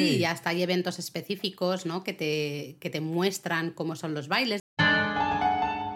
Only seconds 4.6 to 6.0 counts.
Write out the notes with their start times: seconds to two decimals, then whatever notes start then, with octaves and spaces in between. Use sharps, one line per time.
4.79 G#3 D4 A4 D5 A5
5.16 G#5
5.20 A5
5.31 G#5
5.41 F#5
5.62 A5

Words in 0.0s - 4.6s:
Sí, y- y hasta hay eventos específicos ¿no? que, te, que te muestran cómo son los bailes.